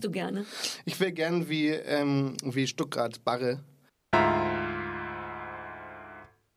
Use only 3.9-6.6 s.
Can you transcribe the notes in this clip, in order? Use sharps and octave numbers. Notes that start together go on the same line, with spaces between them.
D2 G#2 F4 E5 A#5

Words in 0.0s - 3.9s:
du gerne? Ich wäre gern wie, ähm, wie Stuttgart Barre,